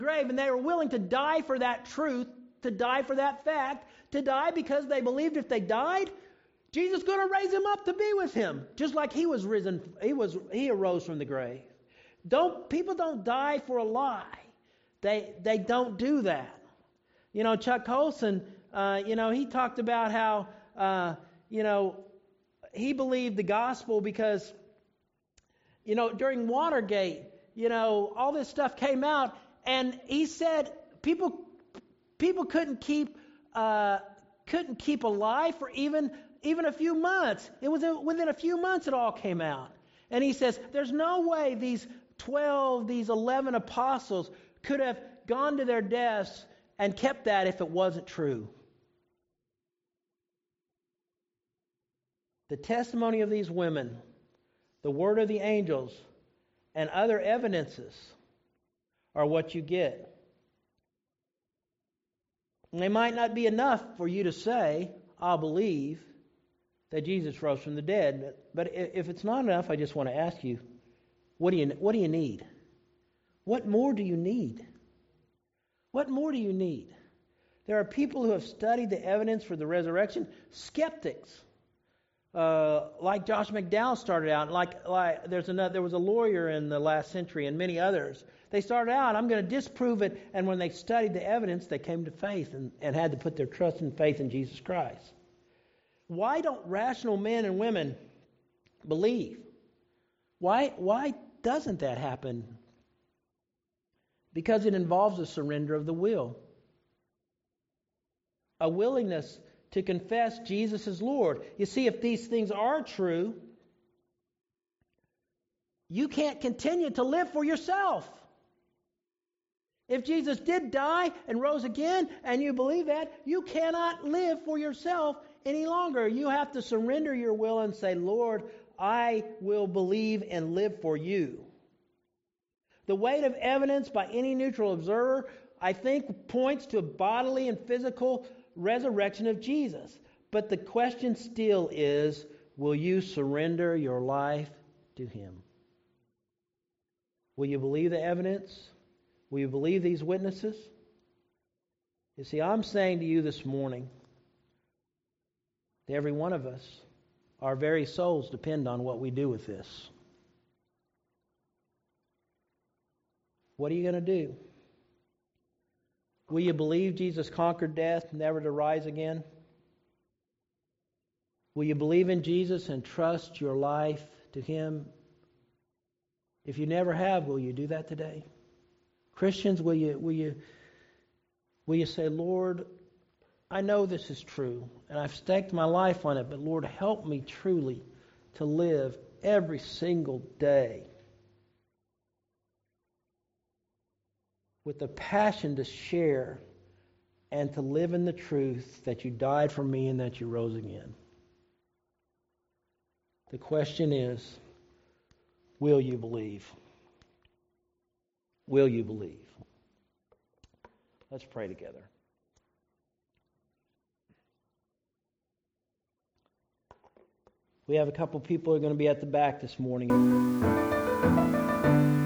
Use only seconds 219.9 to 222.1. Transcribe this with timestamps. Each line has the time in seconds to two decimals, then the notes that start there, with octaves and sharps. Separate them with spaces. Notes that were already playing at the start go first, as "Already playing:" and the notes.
Already playing: B2 B3 D4 B4
220.11 B4
220.42 A2 A3 D4
220.57 D5
220.72 D5
220.87 B4
221.03 A2 E3 B3 D4 B4
221.17 E5
221.34 D5
221.49 D5
221.64 D3 B3 D4 D5